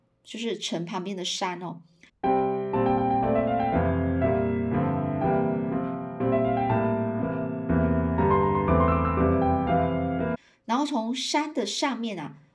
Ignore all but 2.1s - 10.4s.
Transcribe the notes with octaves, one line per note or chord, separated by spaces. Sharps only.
C3 G3 C4 G5
A#2 G3 C4 A5
G5
G5
G5
A#2 A3 C4 D5
E5
F5
G5
F2 C3 E3 F5
A#2 G3 A#3 E5
G2 D3 F3 C4
C3 E3 G3 A#3 G5
C3 F3 C4
A#2 G3 C4
E5
F5
G5
A2 G3 A#3 A5
C3 E3 A#3
E2 C3 E3 A#3
G2 D3 G3 A#5
C6
A#5
C6
E2 E3 A3 C4 D6
C6
E6
D6
E6
F2 C3 E3 G3 D6
G5
F2 C3 E3 F5
E3 A#3